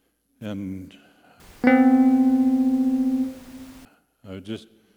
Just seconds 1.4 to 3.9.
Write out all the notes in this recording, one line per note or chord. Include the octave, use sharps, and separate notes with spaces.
B3 C4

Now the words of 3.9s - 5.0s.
I just